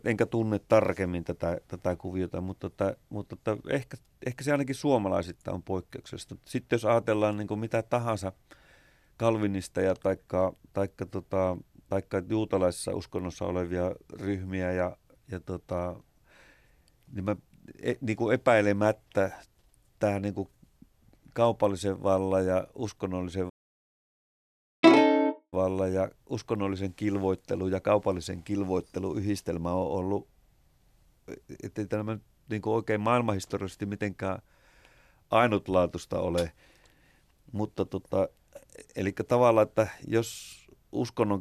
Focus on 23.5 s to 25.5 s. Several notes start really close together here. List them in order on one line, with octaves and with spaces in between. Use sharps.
E4 F#4 C#4 A4 D#4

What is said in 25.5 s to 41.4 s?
vallan ja uskonnollisen kilvoittelu ja kaupallisen kilvoittelu yhdistelmä on ollut, ettei tämä niin kuin oikein maailmanhistoriallisesti mitenkään ainutlaatuista ole. Mutta tota, eli tavallaan, että jos uskonnon